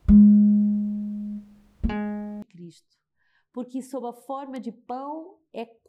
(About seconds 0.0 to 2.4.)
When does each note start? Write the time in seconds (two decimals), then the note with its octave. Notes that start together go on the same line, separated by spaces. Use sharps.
0.08 G#3
1.84 A#3
1.89 G#3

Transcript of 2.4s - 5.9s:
Cristo, porque sob a forma de pão é,